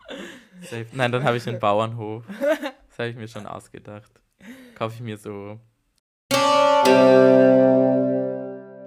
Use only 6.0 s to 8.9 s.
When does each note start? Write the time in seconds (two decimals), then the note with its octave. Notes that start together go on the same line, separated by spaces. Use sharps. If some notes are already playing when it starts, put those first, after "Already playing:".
6.31 C#4 D4
6.85 C3 G3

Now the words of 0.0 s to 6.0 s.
nein, dann habe ich einen Bauernhof. Das habe ich mir schon ausgedacht. Kaufe ich mir so